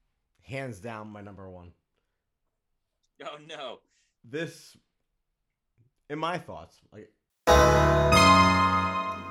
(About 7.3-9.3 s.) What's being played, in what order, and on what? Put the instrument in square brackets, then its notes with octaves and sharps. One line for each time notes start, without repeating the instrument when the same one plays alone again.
[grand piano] D1 B4 G#5 [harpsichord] E3 G#3 A3
[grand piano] F#2 [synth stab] C6 D#6